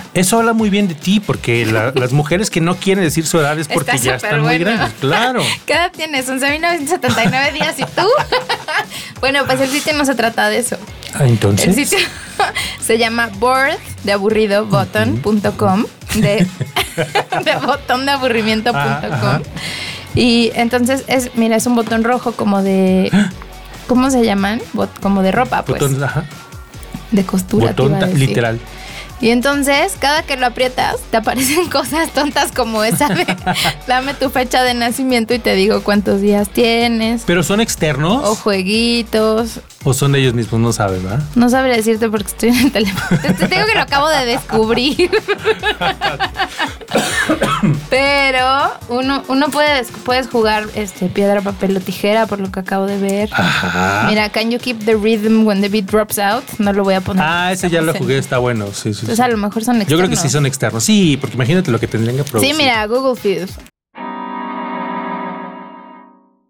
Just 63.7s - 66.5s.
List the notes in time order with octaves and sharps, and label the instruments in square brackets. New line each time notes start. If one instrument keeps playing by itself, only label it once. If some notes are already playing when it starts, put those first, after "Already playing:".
[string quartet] F#3 G3 B3 C#4 D#4 E4